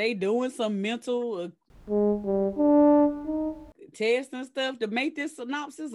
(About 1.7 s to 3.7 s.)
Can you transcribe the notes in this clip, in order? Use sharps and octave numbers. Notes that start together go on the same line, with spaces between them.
G#3
G3
D4
D#4